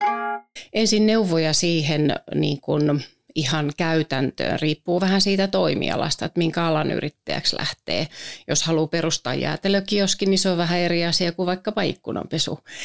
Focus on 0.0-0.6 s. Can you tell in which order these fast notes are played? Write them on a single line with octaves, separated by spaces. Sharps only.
G#4 F#4 A#3